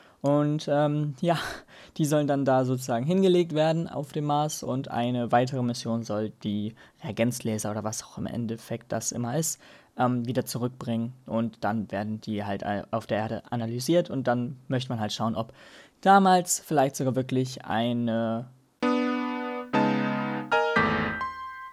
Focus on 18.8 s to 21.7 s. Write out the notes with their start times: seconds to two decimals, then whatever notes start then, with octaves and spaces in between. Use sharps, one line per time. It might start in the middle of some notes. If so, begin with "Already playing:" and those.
18.82 B3 D4 D#6
19.73 C#3 G#3 B3 D#4 A5
20.52 A#4 D#5 G#5 A#5 F6
20.76 G#1 E2 A3 D6 G6 B6
21.21 C6